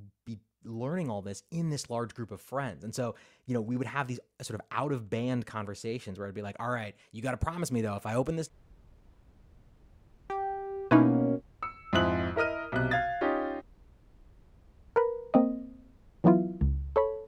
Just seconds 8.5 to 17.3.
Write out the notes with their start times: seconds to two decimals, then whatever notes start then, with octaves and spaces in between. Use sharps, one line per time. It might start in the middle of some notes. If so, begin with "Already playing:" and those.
10.30 G4
10.91 B2 A#3 C#4 D#4 E4 B4
11.63 E6 C#7
11.93 F2 G#2 E4 D#6 F#6 F#7
12.36 E4 A#4 D#5 F6 D#7
12.72 B1 C3 F#6
12.91 F5 G#6 A6
13.21 C#4 D#4 F4 G4
14.96 A#4 B4
15.34 A#3 C4 D#5
16.24 E3 F#3 B3 E4 F4
16.61 C#2
16.96 A4 C#5 B5